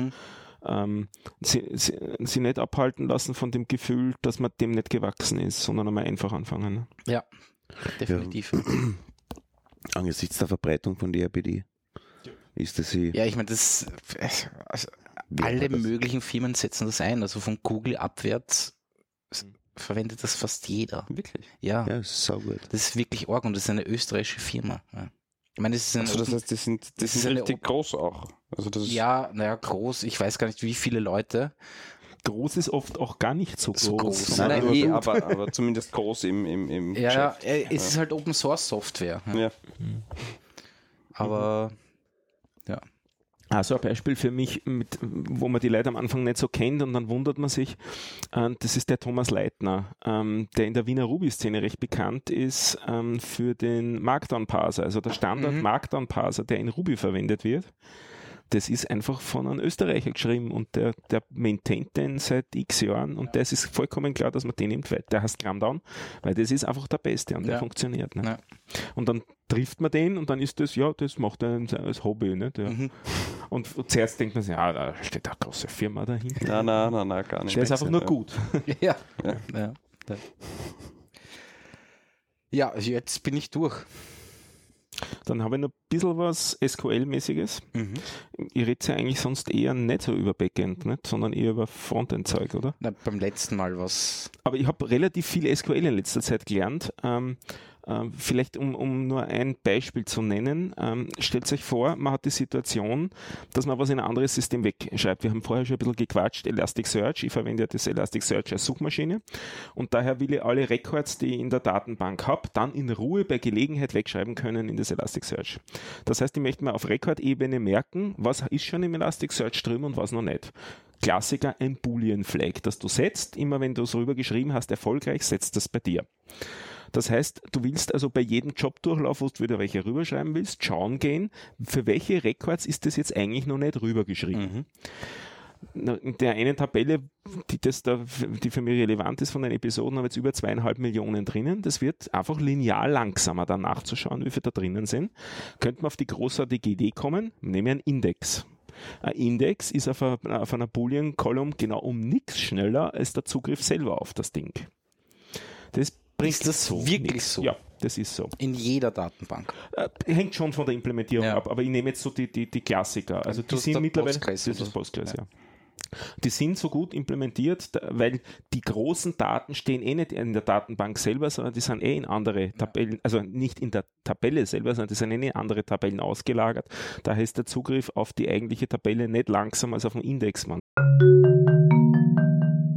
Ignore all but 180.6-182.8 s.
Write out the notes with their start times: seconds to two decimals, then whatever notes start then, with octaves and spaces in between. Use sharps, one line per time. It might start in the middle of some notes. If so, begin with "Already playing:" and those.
180.77 C#3
181.00 F#4
181.24 D#3
181.48 D#3
181.71 A#3
181.94 F3
182.18 D#3
182.42 D#3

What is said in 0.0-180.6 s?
Mhm. Ähm, sie, sie, sie nicht abhalten lassen von dem Gefühl, dass man dem nicht gewachsen ist, sondern einmal einfach anfangen. Ne? Ja, definitiv. Ja. Angesichts der Verbreitung von DRBD ist das sie. Ja, ich meine, das also, alle das? möglichen Firmen setzen das ein, also von Google abwärts mhm verwendet das fast jeder. Wirklich? Ja. Ja, so gut. Das ist wirklich arg und das ist eine österreichische Firma. Ja. Ich meine, das ist eine, also das heißt, die sind, das, das sind richtig groß auch. Also das ist ja, naja, groß. Ich weiß gar nicht, wie viele Leute. Groß ist oft auch gar nicht so groß. So groß. Nein, nein, eh, aber, aber zumindest groß im, im, im Ja, Geschäft. ja, es ist halt Open Source Software. Ja. ja. Aber, ja. Also ein Beispiel für mich, mit, wo man die Leute am Anfang nicht so kennt und dann wundert man sich, äh, das ist der Thomas Leitner, ähm, der in der Wiener Ruby-Szene recht bekannt ist ähm, für den Markdown-Parser, also der Standard mhm. Der in Ruby verwendet wird das ist einfach von einem Österreicher geschrieben und der, der maintaint den seit x Jahren und das ist vollkommen klar, dass man den nimmt, weil der heißt Gramdown, weil das ist einfach der Beste und der ja. funktioniert. Ne? Ja. Und dann trifft man den und dann ist das, ja, das macht er als Hobby. Nicht? Ja. Mhm. Und, zuerst denkt man sich, ja, da steht eine große Firma dahinter. Nein, nein, nein, nein gar nicht. Der ist einfach nur gut. ja. ja. ja. Ja, also jetzt bin ich durch. Dann habe ich noch ein bisschen was SQL-mäßiges. Mhm. Ich rede ja eigentlich sonst eher nicht so über Backend, nicht? sondern eher über Frontend-Zeug, oder? Na, beim letzten Mal was. Aber ich habe relativ viel SQL in letzter Zeit gelernt. Ähm, Ähm, vielleicht um, um nur ein Beispiel zu nennen, ähm, stellt euch vor, man hat die Situation, dass man was in ein anderes System wegschreibt. Wir haben vorher schon ein bisschen gequatscht, Elasticsearch, ich verwende ja das Elasticsearch als Suchmaschine und daher will ich alle Records, die ich in der Datenbank habe, dann in Ruhe bei Gelegenheit wegschreiben können in das Elasticsearch. Das heißt, ich möchte mir auf Rekordebene merken, was ist schon im Elasticsearch drin und was noch nicht. Klassiker, ein Boolean Flag, das du setzt, immer wenn du es rüber geschrieben hast, erfolgreich, setzt das bei dir. Das heißt, du willst also bei jedem Jobdurchlauf, wo du wieder welche rüberschreiben willst, schauen gehen, für welche Records ist das jetzt eigentlich noch nicht rübergeschrieben. Mhm. In der einen Tabelle, die das da, die für mich relevant ist von den Episoden, haben jetzt über zweieinhalb Millionen drinnen. Das wird einfach linear langsamer dann nachzuschauen, wie viele da drinnen sind. Könnte man auf die großartige Idee kommen, nehmen wir einen Index. Ein Index ist auf, einer, auf einer Boolean-Column genau um nichts schneller als der Zugriff selber auf das Ding. Das bringt ist das so wirklich so? Ja, das ist so. In jeder Datenbank. Äh, hängt schon von der Implementierung ja. ab, aber ich nehme jetzt so die, die, die Klassiker. Also die sind mittlerweile, Postgres das ist Postgres, ja. ja. Die sind so gut implementiert, weil die großen Daten stehen eh nicht in der Datenbank selber, sondern die sind eh in andere Tabellen, also nicht in der Tabelle selber, sondern die sind eh in andere Tabellen ausgelagert. Daher ist der Zugriff auf die eigentliche Tabelle nicht langsamer als auf dem Index, wenn